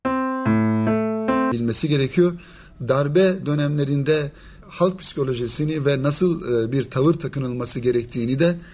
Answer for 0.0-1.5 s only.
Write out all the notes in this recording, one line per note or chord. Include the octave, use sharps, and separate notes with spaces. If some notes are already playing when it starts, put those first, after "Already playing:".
C4
A2
A3
C4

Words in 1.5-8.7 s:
bilmesi gerekiyor. Darbe dönemlerinde halk psikolojisini ve nasıl e, bir tavır takınılması gerektiğini de